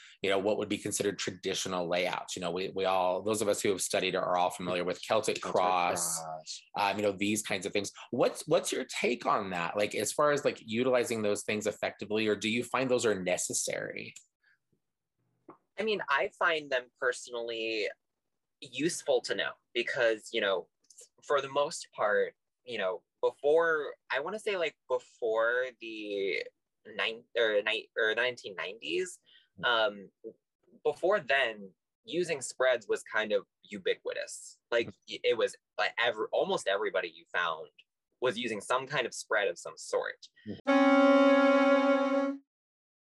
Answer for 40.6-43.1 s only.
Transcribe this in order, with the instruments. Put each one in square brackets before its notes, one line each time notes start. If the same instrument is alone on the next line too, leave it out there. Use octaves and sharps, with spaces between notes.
[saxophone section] C4 C#4